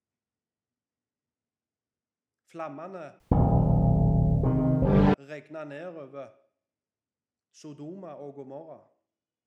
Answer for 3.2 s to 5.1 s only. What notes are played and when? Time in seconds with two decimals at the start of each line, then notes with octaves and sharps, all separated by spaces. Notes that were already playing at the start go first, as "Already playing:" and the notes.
3.31 D#1 B1
4.43 C3 D#3
4.82 F1 F#2 D3 G3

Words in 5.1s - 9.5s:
regna nedover Sodoma og Gomorra.